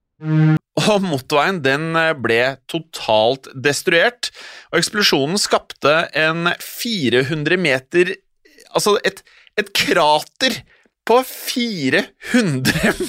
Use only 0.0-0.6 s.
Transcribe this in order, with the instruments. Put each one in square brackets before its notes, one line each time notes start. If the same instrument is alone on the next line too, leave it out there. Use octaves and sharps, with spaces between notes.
[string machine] D#3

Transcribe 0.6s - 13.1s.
Og motorveien den ble totalt destruert, og eksplosjonen skapte en 400 meter Altså et, et krater på 400